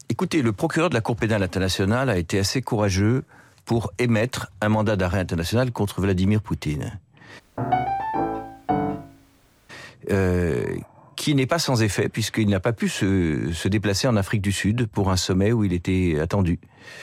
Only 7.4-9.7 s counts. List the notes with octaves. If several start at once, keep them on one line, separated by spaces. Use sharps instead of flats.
C#2 B2
F#5
G5
A5
A1 A2 E3 G5
A1 G2 D3 F#5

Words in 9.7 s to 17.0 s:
Euh, qui n'est pas sans effet puisqu'il n'a pas pu se, se, déplacer en Afrique du Sud pour un sommet où il était attendu.